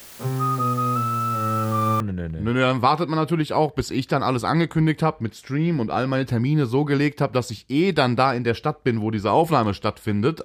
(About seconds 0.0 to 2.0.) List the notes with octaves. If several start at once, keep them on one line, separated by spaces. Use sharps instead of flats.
C3
D#6
B2 D#6
D#6
A#2 E6
A2
D6